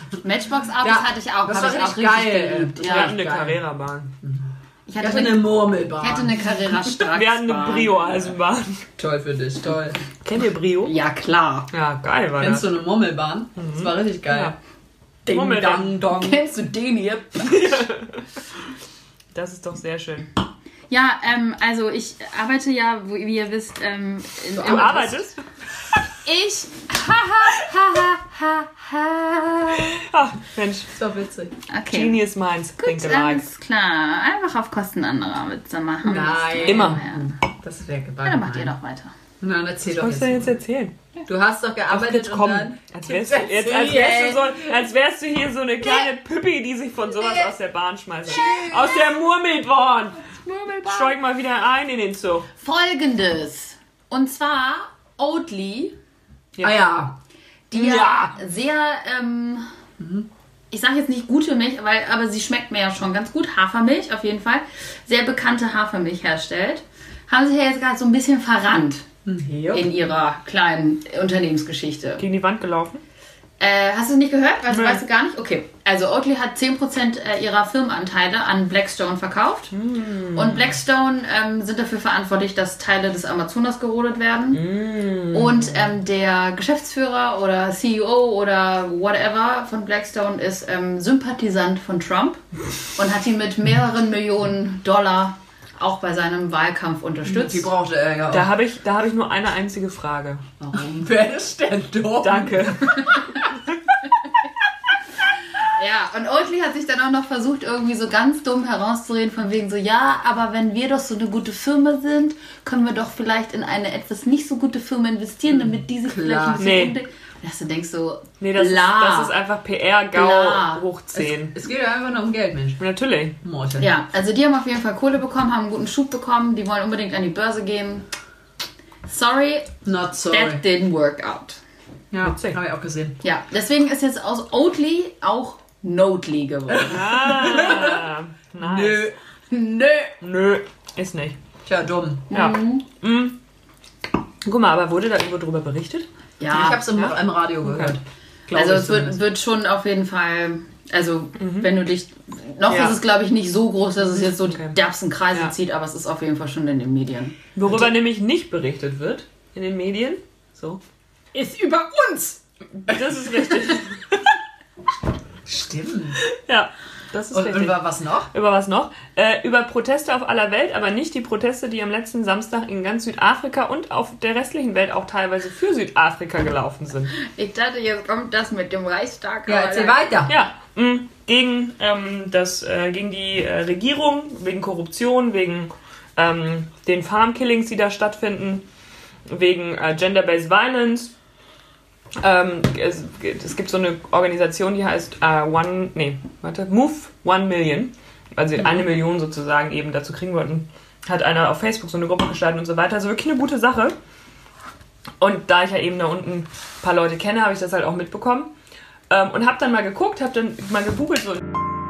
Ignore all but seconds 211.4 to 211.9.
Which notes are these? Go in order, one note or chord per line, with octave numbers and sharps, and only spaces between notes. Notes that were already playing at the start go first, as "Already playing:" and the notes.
Already playing: F2 D3 G3
C6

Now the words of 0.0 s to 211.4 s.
Matchbox-Autos Ja, hatte ich auch. das war ich auch richtig richtig geil. geliebt. Wir Ja. hatten eine. Carrera-Bahn. Ich Ich hatte hatte eine, eine Murmelbahn. ich hatte eine Carrera Strax. Wir hatten eine Brio-Eisenbahn. Toll für dich, toll. Kennt ihr Brio? Ja, klar. Ja, geil war Kennst das. du eine Murmelbahn? Das war richtig geil. Ja. Ding, Murmelbahn. dang, dong. Kennst du den hier? Das ist doch sehr schön. Ja, ähm, also ich arbeite ja, wie ihr wisst, ähm, in, Du arbeitest? Ich. Haha, haha, haha. Ach, Mensch. Ist doch witzig. Okay. Genius Minds think Gut, alike. alles klar. Einfach auf Kosten anderer Witze machen. Nein. Immer. Ja. Das wäre Ja, dann macht ihr doch weiter. Nein, erzähl Was doch sollst du denn jetzt. jetzt erzählen? Du hast doch gearbeitet Jetzt und komm. dann... Als wärst, du, jetzt, als, wärst du so, als wärst du hier so eine kleine Püppi, die sich von sowas aus der Bahn schmeißt. Aus der Murmelbahn. Steig mal wieder ein in den Zug. Folgendes. Und zwar Oatly, Ah ja. die ja, Ja. sehr, ähm, ich sage jetzt nicht gute Milch, weil, aber sie schmeckt mir ja schon ganz gut. Hafermilch auf jeden Fall. Sehr bekannte Hafermilch herstellt. Haben sich ja jetzt gerade so ein bisschen verrannt Ja. in ihrer kleinen Unternehmensgeschichte. Gegen die Wand gelaufen. Äh, hast du es nicht gehört? Weißt, Nee. weißt du gar nicht? Okay. Also Oatly hat 10% äh, ihrer Firmenanteile an Blackstone verkauft. Und Blackstone ähm, sind dafür verantwortlich, dass Teile des Amazonas gerodet werden. Und ähm, der Geschäftsführer oder CEO oder whatever von Blackstone ist ähm, Sympathisant von Trump und hat ihn mit mehreren Millionen Dollar auch bei seinem Wahlkampf Die unterstützt. brauchte er ja auch. Da habe ich, da hab ich nur eine einzige Frage. Warum? Wer ist denn dumm? Danke. Ja, und Oatly hat sich dann auch noch versucht, irgendwie so ganz dumm herauszureden, von wegen so, ja, aber wenn wir doch so eine gute Firma sind, können wir doch vielleicht in eine etwas nicht so gute Firma investieren, damit die sich vielleicht ein bisschen Nee. umdenken. Und dass du denkst so, Nee, das, ist, das ist einfach PR-GAU hoch 10. Es geht ja einfach nur um Geld, Mensch. Natürlich. Morten. Ja, also die haben auf jeden Fall Kohle bekommen, haben einen guten Schub bekommen, die wollen unbedingt an die Börse gehen. Sorry, Not sorry. that didn't work out. Ja, habe ich auch gesehen. Ja, deswegen ist jetzt aus Oatly auch Notely geworden. Ah, nice. Nö. Nö. Nö, ist nicht. Tja, dumm. Ja. Mhm. Guck mal, aber wurde da irgendwo drüber berichtet? Ja, ich habe es im, im Radio gehört. Glaub Also ich es wird, wird schon auf jeden Fall, also wenn du dich, noch Mhm. Ja. ist es glaube ich nicht so groß, dass es jetzt so Okay. die derbsten Kreise Ja. zieht, aber es ist auf jeden Fall schon in den Medien. Worüber nämlich nicht berichtet wird in den Medien. So. ist über uns. Das ist richtig. Stimmt. ja, das ist Und, richtig. wa- was noch? Über was noch? Äh, über Proteste auf aller Welt, aber nicht die Proteste, die am letzten Samstag in ganz Südafrika und auf der restlichen Welt auch teilweise für Südafrika gelaufen sind. Ich dachte, jetzt kommt das mit dem Reichstag. Ja, erzähl weiter. Ja, mh, gegen, ähm, das, äh, gegen die äh, Regierung, wegen Korruption, wegen ähm, den Farmkillings, die da stattfinden, wegen äh, Gender-Based Violence. Ähm, es, es gibt so eine Organisation, die heißt äh, One, nee, warte, Move One Million, weil sie eine Million sozusagen eben dazu kriegen wollten. Hat einer auf Facebook so eine Gruppe gestaltet und so weiter. Also wirklich eine gute Sache. Und da ich ja eben da unten ein paar Leute kenne, habe ich das halt auch mitbekommen. Ähm, und habe dann mal geguckt, habe dann mal gegoogelt. So,